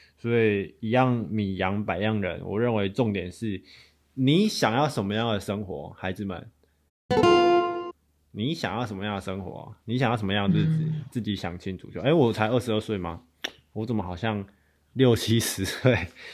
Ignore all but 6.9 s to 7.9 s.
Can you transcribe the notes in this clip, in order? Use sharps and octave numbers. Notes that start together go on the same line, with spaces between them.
B3
A4
F4